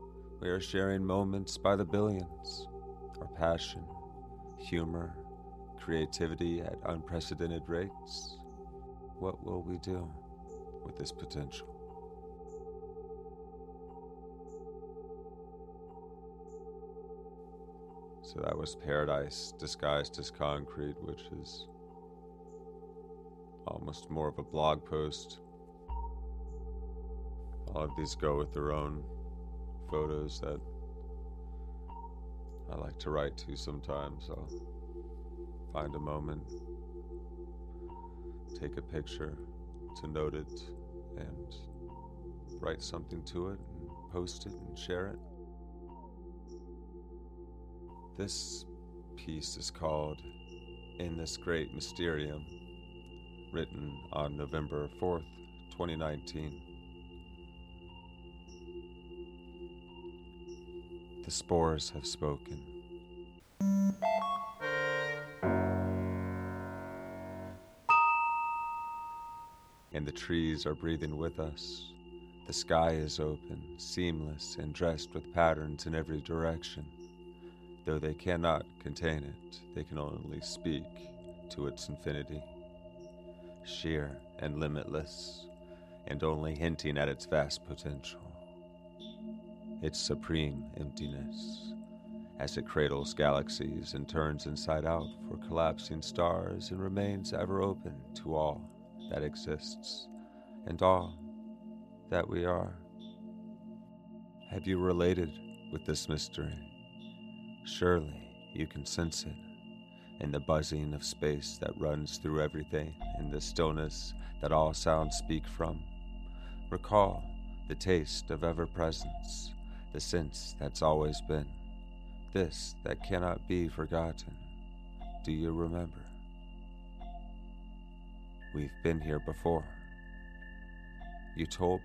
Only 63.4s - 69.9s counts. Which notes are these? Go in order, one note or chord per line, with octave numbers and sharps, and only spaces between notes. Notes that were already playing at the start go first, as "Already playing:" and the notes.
G3
E5 F5 A5
C#6
D3 A#4 C5
F#1 F#2
A#5 D#6 E7